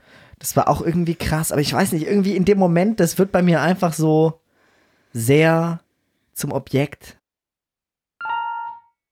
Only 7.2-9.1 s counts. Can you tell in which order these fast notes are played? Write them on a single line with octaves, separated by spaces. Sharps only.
F6 A5 A#5